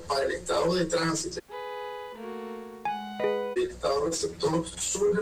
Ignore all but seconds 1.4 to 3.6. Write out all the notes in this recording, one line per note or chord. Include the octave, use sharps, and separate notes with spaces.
G#4 B4
A3 A#3 F#4
G#3 F#5 G#5
G#4 B4 D#5